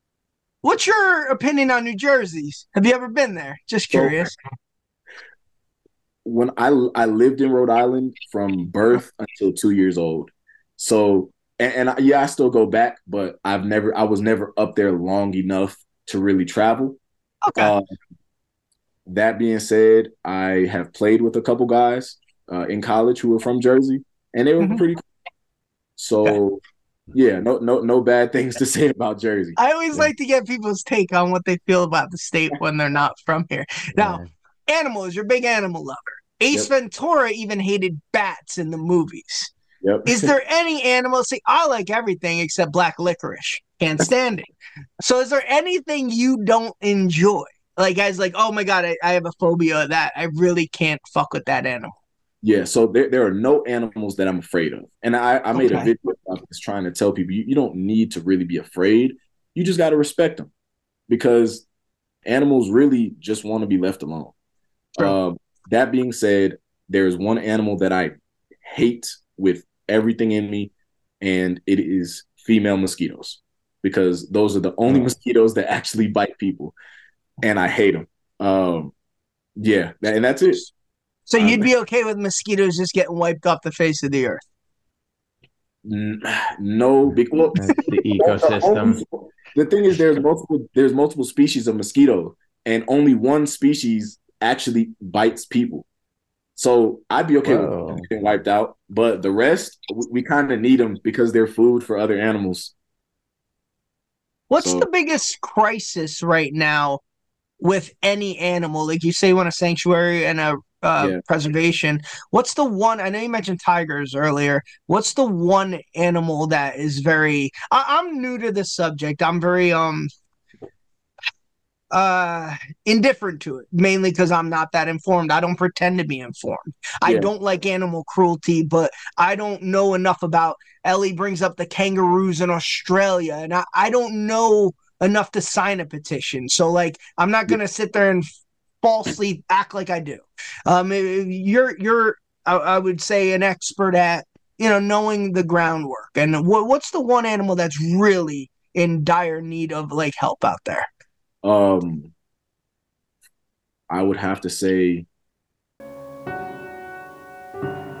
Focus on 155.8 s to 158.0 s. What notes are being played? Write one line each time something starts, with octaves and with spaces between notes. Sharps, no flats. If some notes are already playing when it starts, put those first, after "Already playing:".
Already playing: D2 C#3 C#5
E2 D3 G3 F#4
G4
G2 D3 F#3 F#4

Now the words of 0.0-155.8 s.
what's your opinion on New Jersey's? Have you ever been there? Just curious. when I I lived in Rhode Island from birth until two years old, so and, and yeah, I still go back, but I've never, I was never up there long enough to really travel. Okay. Uh, that being said, I have played with a couple guys uh, in college who were from Jersey, and they were mm-hmm. pretty. Cool. So, yeah, no, no, no bad things to say about Jersey. I always yeah. like to get people's take on what they feel about the state when they're not from here. Now, yeah. animals, you're a big animal lover. Ace yep. Ventura even hated bats in the movies. Yep. Is there any animal? See, I like everything except black licorice. Can't stand it. So, is there anything you don't enjoy? Like, guys, like, oh my god, I, I have a phobia of that. I really can't fuck with that animal. Yeah, so there, there are no animals that I'm afraid of. And I, I made okay. a video about this trying to tell people you, you don't need to really be afraid. You just got to respect them because animals really just want to be left alone. Um, that being said, there's one animal that I hate with everything in me, and it is female mosquitoes because those are the only mosquitoes that actually bite people, and I hate them. Um, yeah, and that's it. So you'd um, be okay with mosquitoes just getting wiped off the face of the earth? No, because well, the ecosystem. The thing is, there's multiple there's multiple species of mosquito, and only one species actually bites people. So I'd be okay Whoa. with getting wiped out, but the rest we, we kind of need them because they're food for other animals. What's so, the biggest crisis right now with any animal? Like you say, you want a sanctuary and a uh, yeah. preservation. What's the one? I know you mentioned tigers earlier. What's the one animal that is very? I, I'm new to this subject. I'm very um uh indifferent to it mainly because i'm not that informed i don't pretend to be informed yeah. i don't like animal cruelty but i don't know enough about ellie brings up the kangaroos in australia and i, I don't know enough to sign a petition so like i'm not gonna sit there and falsely act like i do um you're you're I, I would say an expert at you know knowing the groundwork and what, what's the one animal that's really in dire need of like help out there um, I would have to say